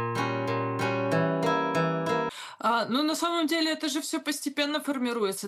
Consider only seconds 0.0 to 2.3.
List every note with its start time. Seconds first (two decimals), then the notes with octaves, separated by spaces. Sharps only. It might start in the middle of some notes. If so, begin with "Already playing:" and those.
Already playing: A#2
0.15 G3 C#4 F#4
0.47 A#2
0.79 G3 C#4 F#4
1.12 E3
1.43 A#3 E4
1.75 E3
2.06 A#3 E4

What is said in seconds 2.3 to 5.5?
А, ну, на самом деле, это же все постепенно формируется.